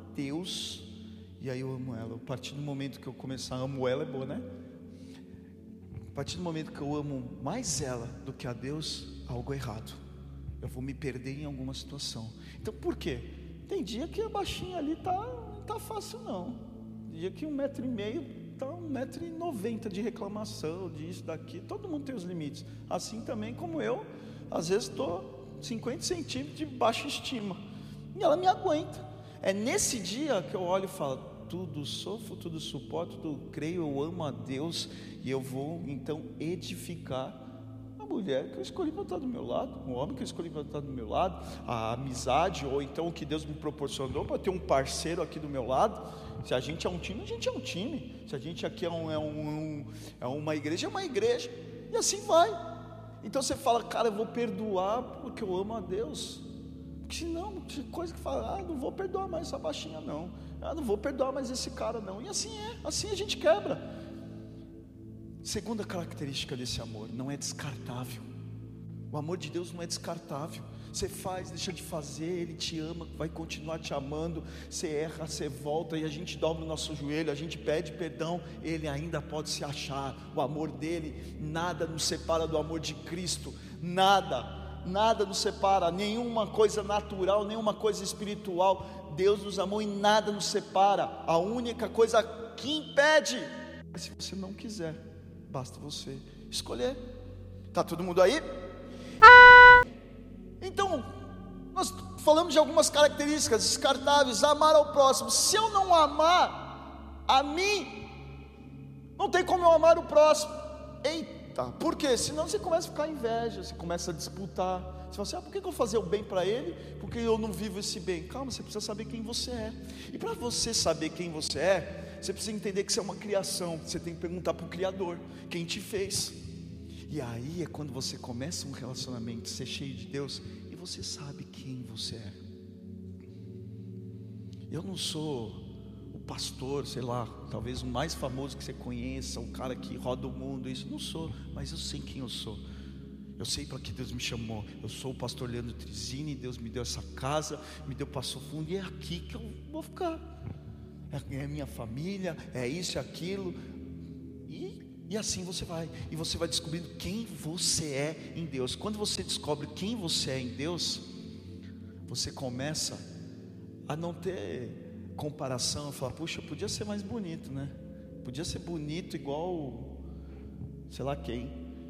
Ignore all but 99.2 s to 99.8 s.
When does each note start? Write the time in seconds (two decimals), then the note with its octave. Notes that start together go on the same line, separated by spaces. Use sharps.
99.23 A4
99.27 B4